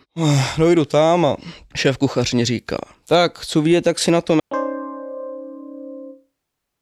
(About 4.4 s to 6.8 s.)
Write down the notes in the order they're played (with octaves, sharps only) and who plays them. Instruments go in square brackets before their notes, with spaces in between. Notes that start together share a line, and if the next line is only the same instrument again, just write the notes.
[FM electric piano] C#4 D#4 C5 D5